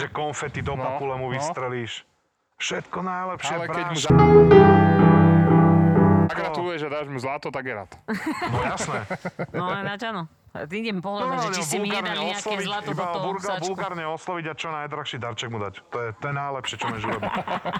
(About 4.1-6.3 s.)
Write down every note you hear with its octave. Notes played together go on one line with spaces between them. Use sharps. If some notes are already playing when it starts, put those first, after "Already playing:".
Already playing: E2 C#3 E3
G#4
G#4
G2 E3 G4
G2 E3
G2 E3
G2 E3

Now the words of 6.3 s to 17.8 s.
zagratuluješ a dáš mu zlato, tak je rád. No jasné. No ináč áno. A ty idem pohľadať, že či ste mi nedali nejaké osloviť, zlato do toho vulga, sačku. vulgárne osloviť a čo najdrahší darček mu dať. To je, to je najlepšie, čo môžeš urobiť.